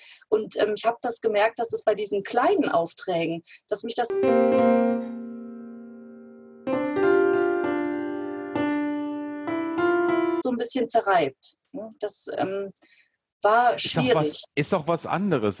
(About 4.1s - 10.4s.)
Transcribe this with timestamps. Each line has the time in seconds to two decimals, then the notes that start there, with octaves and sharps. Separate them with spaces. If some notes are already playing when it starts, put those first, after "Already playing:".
Already playing: G4
4.23 C4
4.27 A#3
4.52 C4
4.58 A#3
6.67 C4
6.73 D4
6.96 G4
7.03 F4
7.33 F4
7.64 D4
8.55 D4
9.47 E4
9.78 F4
10.08 E4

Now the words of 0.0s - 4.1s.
Und ähm, ich habe das gemerkt, dass es bei diesen kleinen Aufträgen, dass mich das